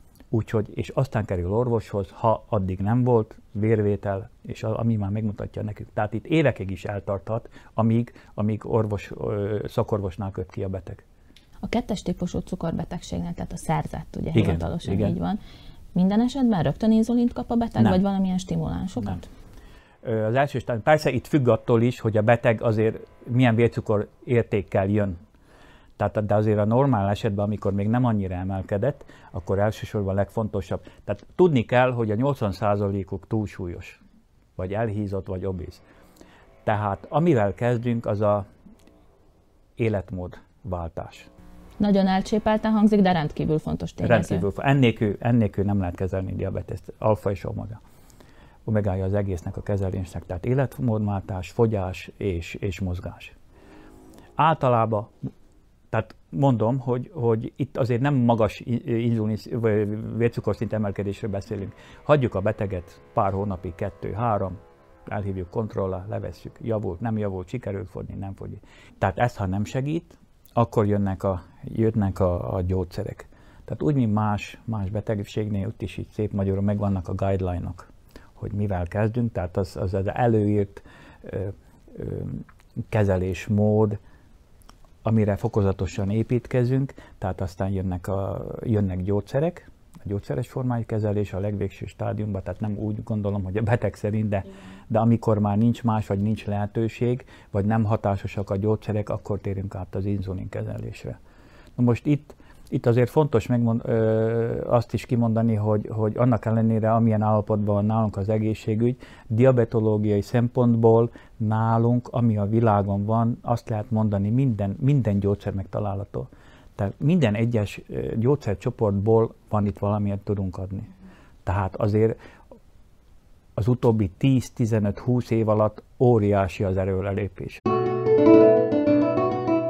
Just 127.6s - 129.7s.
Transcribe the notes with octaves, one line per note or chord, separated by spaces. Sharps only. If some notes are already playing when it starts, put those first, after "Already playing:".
B2 A3 F#4
F#4
A4
D4
E4
D4
B3
B3
D4
B2 B3 D4
E4
F#4
F#4
E4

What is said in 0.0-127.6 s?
Úgyhogy, és aztán kerül orvoshoz, ha addig nem volt, vérvétel, és ami már megmutatja nekünk. Tehát itt évekig is eltarthat, amíg, amíg orvos, szakorvosnál köt ki a beteg. A kettes típusú cukorbetegségnél, tehát a szerzett, ugye igen, hivatalosan igen. így van, minden esetben rögtön inzulint kap a beteg, nem. vagy valamilyen stimulánsokat? Nem. Az első stádium, persze itt függ attól is, hogy a beteg azért milyen vércukor értékkel jön tehát, de azért a normál esetben, amikor még nem annyira emelkedett, akkor elsősorban a legfontosabb. Tehát tudni kell, hogy a 80%-uk túlsúlyos, vagy elhízott, vagy obéz. Tehát amivel kezdünk, az a életmódváltás. Nagyon elcsépelten hangzik, de rendkívül fontos tényező. Rendkívül ennélkül, ennélkül nem lehet kezelni diabeteszt, alfa és omega. Omegája az egésznek a kezelésnek, tehát életmódváltás, fogyás és, és mozgás. Általában tehát mondom, hogy, hogy itt azért nem magas inzulin vércukorszint emelkedésről beszélünk. Hagyjuk a beteget pár hónapig, kettő, három, elhívjuk kontrollra, levesszük, javult, nem javult, sikerült fogyni, nem fogy. Tehát ezt, ha nem segít, akkor jönnek a, jönnek a, a gyógyszerek. Tehát úgy, mint más, más betegségnél, ott is így szép magyarul megvannak a guideline-ok, hogy mivel kezdünk, tehát az, az, az előírt ö, ö, kezelésmód, amire fokozatosan építkezünk, tehát aztán jönnek, a, jönnek gyógyszerek, a gyógyszeres formájú kezelés a legvégső stádiumban, tehát nem úgy gondolom, hogy a beteg szerint, de, de amikor már nincs más, vagy nincs lehetőség, vagy nem hatásosak a gyógyszerek, akkor térünk át az inzulin kezelésre. Na most itt itt azért fontos megmond, ö, azt is kimondani, hogy, hogy annak ellenére, amilyen állapotban van nálunk az egészségügy, diabetológiai szempontból nálunk, ami a világon van, azt lehet mondani, minden, minden gyógyszer megtalálható. Tehát minden egyes gyógyszercsoportból van itt valamit tudunk adni. Tehát azért az utóbbi 10-15-20 év alatt óriási az erőlelépés.